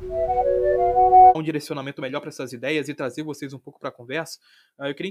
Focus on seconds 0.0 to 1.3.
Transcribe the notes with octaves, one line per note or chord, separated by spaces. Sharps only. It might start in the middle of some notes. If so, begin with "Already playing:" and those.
Already playing: F#4
E5
B4
F#5
F#4 C#5
D5
B4
F5
F#4 F#5
F#5
B4